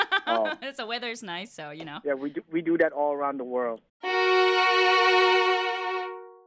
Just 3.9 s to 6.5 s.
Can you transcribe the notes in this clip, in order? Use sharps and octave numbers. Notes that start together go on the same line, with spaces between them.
F#4 A#4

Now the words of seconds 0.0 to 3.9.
Oh. the weather is nice, so you know. Yeah, we do, we do that all around the world.